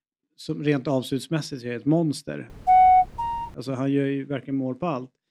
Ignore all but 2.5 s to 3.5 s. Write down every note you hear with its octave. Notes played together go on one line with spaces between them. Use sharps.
F#5
A#5